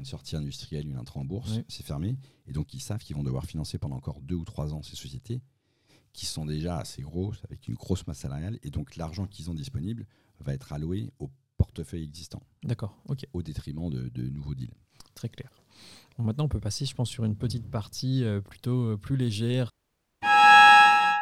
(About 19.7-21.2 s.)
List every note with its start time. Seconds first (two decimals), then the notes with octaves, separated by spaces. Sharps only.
20.27 G#5 A#5 E6 G#6